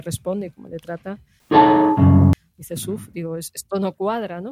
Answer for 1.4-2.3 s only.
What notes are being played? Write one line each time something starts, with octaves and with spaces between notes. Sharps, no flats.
D#4 G#4 A4 C#5 E5 A5
C2 F#2 C#3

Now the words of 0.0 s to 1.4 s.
responde y cómo le trata,